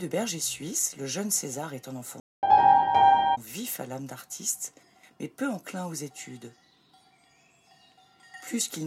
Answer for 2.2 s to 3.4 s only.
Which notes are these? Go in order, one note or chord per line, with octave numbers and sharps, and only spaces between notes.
G5
G#5
G5 A#5
G5 A#5